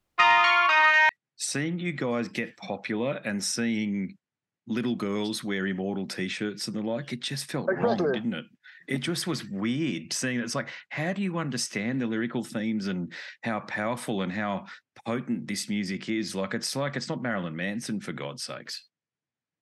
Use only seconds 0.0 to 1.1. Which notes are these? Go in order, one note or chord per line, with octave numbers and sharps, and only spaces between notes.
F4 A#5 D#6
C#6 F6
D#4 A#5 D#6
A#5